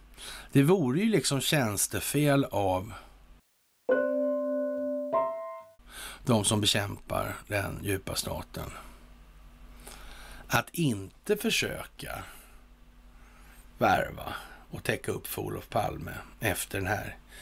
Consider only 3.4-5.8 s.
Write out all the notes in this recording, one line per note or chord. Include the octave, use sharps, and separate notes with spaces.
C4 C5 D5 F#6
E5 A#5 C6